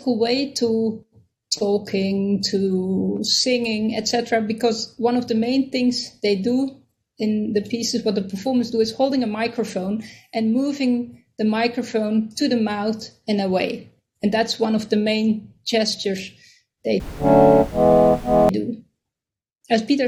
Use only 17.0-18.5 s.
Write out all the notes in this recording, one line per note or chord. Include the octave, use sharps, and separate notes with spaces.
D3 F#3 A3 C#4
E3 G#3 B3
E3 G#3 B3